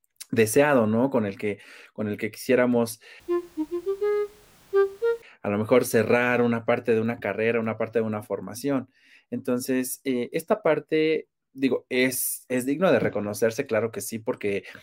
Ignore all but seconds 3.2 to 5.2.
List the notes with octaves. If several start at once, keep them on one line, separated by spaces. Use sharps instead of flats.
F4
D#4
F4
G4
G#4
G4
A#4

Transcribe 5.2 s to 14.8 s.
a lo mejor cerrar una parte de una carrera, una parte de una formación. Entonces, eh, esta parte digo, es, es digno de reconocerse, claro que sí, porque